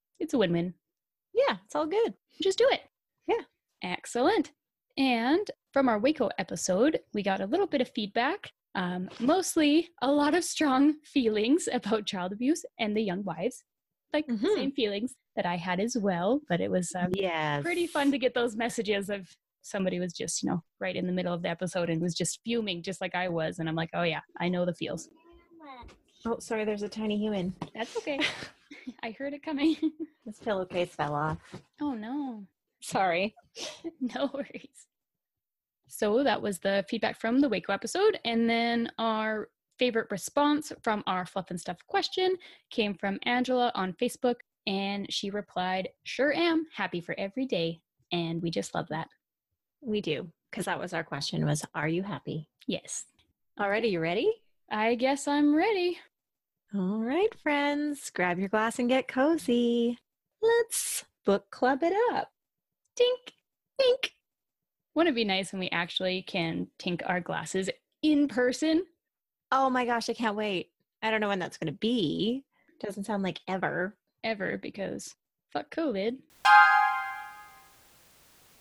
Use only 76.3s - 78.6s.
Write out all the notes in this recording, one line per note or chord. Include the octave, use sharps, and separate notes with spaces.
G5 G#5 C6 D#6 F6 G#6